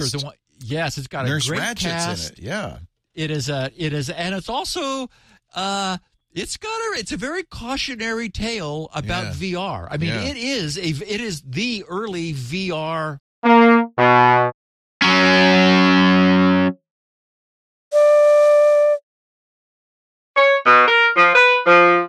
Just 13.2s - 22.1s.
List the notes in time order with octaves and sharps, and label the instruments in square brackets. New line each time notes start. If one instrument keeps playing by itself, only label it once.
[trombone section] A#3
B2
[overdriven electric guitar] F#3 C#4
[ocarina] D5
[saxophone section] C#5
B2
A#4
F3
B4
F3